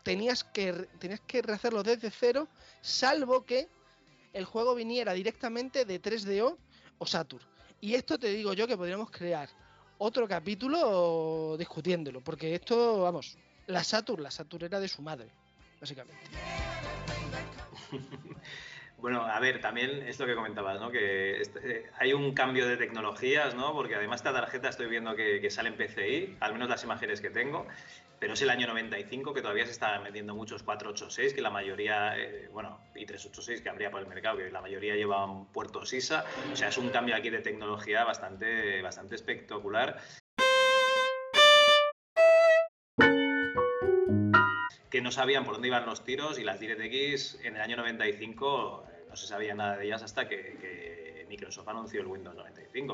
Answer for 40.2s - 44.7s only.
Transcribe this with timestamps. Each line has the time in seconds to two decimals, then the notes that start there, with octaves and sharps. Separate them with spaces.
40.39 C5
41.34 D5
42.17 E5
42.98 C#4 A#4 A5 F#6 A6 C#7
43.55 B4 C#6
43.82 F#4 G4
44.09 G#2
44.34 B5 D#6 F6 F#6 A#6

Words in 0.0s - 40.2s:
Tenías que, tenías que rehacerlo desde cero, salvo que el juego viniera directamente de 3DO o Saturn. Y esto te digo yo que podríamos crear otro capítulo discutiéndolo, porque esto, vamos, la Saturn, la Saturn era de su madre, básicamente. Bueno, a ver, también es lo que comentabas, ¿no? Que este- eh, hay un cambio de tecnologías, ¿no? Porque además esta tarjeta estoy viendo que, que sale en PCI, al menos las imágenes que tengo, pero es el año 95 que todavía se están metiendo muchos 486, que la mayoría, eh, bueno, y 386 que habría por el mercado, que la mayoría llevan puertos ISA. O sea, es un cambio aquí de tecnología bastante, bastante espectacular,